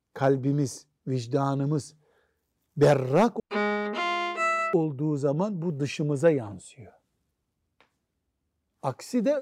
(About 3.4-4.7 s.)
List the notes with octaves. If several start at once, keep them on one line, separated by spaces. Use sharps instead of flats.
G#3
F4
E5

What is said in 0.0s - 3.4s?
kalbimiz, vicdanımız berrak